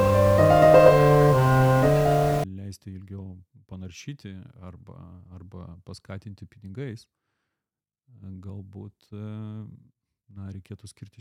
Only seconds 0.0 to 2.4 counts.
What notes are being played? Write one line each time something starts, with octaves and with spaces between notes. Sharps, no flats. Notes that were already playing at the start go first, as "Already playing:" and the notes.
Already playing: G2 C5
D5
D#3 D#5
F5
D#5
C5
D3 C5
C3
D3 D#5
F5